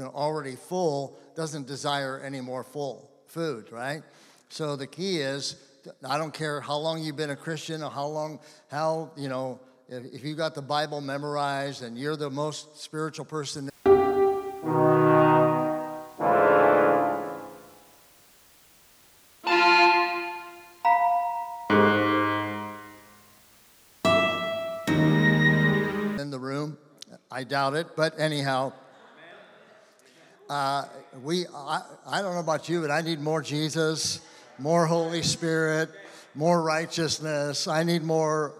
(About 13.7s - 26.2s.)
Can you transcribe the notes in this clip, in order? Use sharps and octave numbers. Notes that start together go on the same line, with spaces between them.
G4
B2 D#3 D#4
G#2 C#3 E3 A3 D4 F4
F4 F5 A5
F5 A#5 B5
G#2 G4 A4 C5
E5 D6
D#2 G3 G#3 D#4 A#6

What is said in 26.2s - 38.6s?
in the room, I doubt it, but anyhow, uh, we, I, I don't know about you, but I need more Jesus, more Holy Spirit, more righteousness. I need more